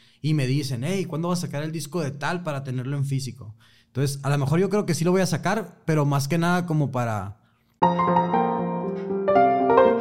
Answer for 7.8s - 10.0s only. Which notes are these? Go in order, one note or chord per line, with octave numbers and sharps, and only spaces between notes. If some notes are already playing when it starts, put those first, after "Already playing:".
F3 A#5
C6
F3
A#5
A#3 G5
F3
G3
G3
D5
C3 F5
C3
A#4
C5
A#3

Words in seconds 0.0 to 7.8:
y me dicen, hey, ¿cuándo vas a sacar el disco de tal para tenerlo en físico? Entonces, a lo mejor yo creo que sí lo voy a sacar, pero más que nada como para